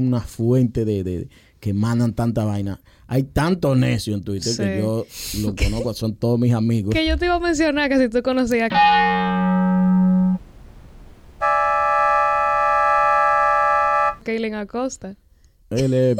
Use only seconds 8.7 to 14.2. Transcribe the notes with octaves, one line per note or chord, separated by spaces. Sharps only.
F#3 G#5
D5 E5 G#5